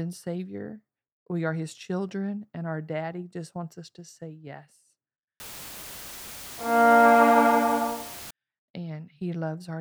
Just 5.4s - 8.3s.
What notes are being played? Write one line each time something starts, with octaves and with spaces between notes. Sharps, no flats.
A#3 D4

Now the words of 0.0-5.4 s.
and Savior. We are his children, and our daddy just wants us to say yes.